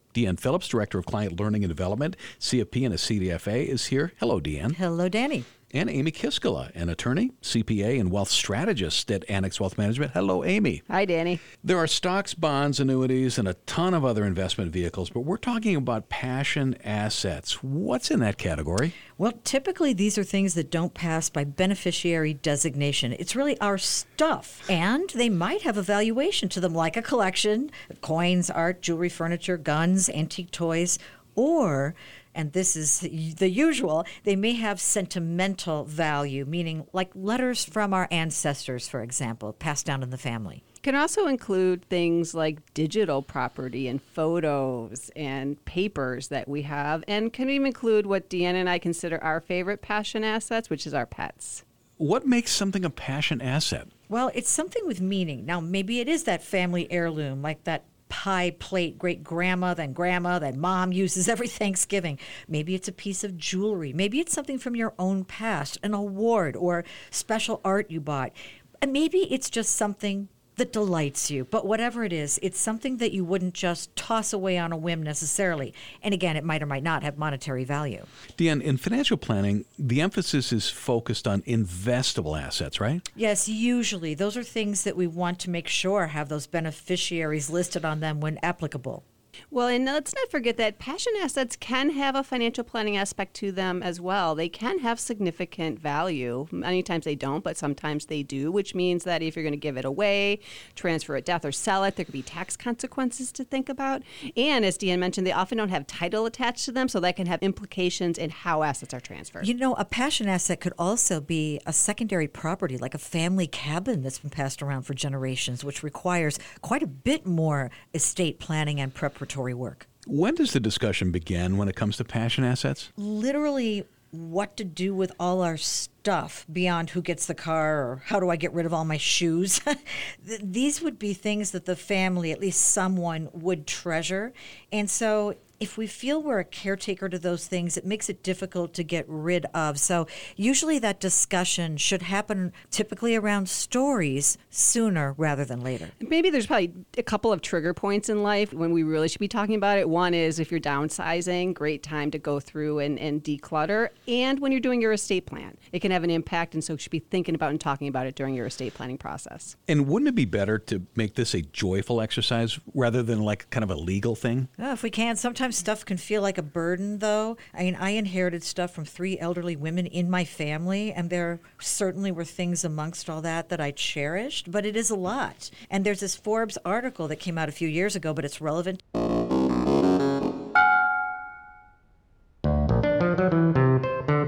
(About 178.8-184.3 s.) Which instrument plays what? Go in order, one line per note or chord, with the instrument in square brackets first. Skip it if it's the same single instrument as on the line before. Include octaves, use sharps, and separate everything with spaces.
[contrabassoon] A#1
A#1
C2
B1
C#2
F#2
C#3
F1
[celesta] F#5 G#5 F6 F#6 C#7
[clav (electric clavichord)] D2
A#1
D4
F3
F#3
E3
C3
C5
D3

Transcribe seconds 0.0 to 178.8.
Deanne Phillips, Director of Client Learning and Development, CFP and a CDFA, is here. Hello, Deanne. Hello, Danny. And Amy Kiskala, an attorney, CPA, and wealth strategist at Annex Wealth Management. Hello, Amy. Hi, Danny. There are stocks, bonds, annuities, and a ton of other investment vehicles, but we're talking about passion assets. What's in that category? Well, typically these are things that don't pass by beneficiary designation. It's really our stuff, and they might have a valuation to them, like a collection coins, art, jewelry, furniture, guns, antique toys, or and this is the usual, they may have sentimental value, meaning like letters from our ancestors, for example, passed down in the family. can also include things like digital property and photos and papers that we have, and can even include what Deanne and I consider our favorite passion assets, which is our pets. What makes something a passion asset? Well, it's something with meaning. Now, maybe it is that family heirloom, like that pie plate great grandma, then grandma, then mom uses every Thanksgiving. Maybe it's a piece of jewelry. Maybe it's something from your own past, an award or special art you bought. And maybe it's just something that delights you. But whatever it is, it's something that you wouldn't just toss away on a whim necessarily. And again, it might or might not have monetary value. Deanne, in financial planning, the emphasis is focused on investable assets, right? Yes, usually those are things that we want to make sure have those beneficiaries listed on them when applicable. Well, and let's not forget that passion assets can have a financial planning aspect to them as well. They can have significant value. Many times they don't, but sometimes they do, which means that if you're going to give it away, transfer it, death, or sell it, there could be tax consequences to think about. And as Deanne mentioned, they often don't have title attached to them, so that can have implications in how assets are transferred. You know, a passion asset could also be a secondary property, like a family cabin that's been passed around for generations, which requires quite a bit more estate planning and preparatory work. When does the discussion begin when it comes to passion assets? Literally, what to do with all our stuff beyond who gets the car or how do I get rid of all my shoes. These would be things that the family, at least someone, would treasure. And so if we feel we're a caretaker to those things, it makes it difficult to get rid of. So usually that discussion should happen typically around stories sooner rather than later. Maybe there's probably a couple of trigger points in life when we really should be talking about it. One is if you're downsizing, great time to go through and, and declutter. And when you're doing your estate plan, it can have an impact. And so you should be thinking about and talking about it during your estate planning process. And wouldn't it be better to make this a joyful exercise rather than like kind of a legal thing? Oh, if we can, sometimes stuff can feel like a burden, though. I mean, I inherited stuff from three elderly women in my family, and there certainly were things amongst all that that I cherished, but it is a lot. And there's this Forbes article that came out a few years ago, but it's relevant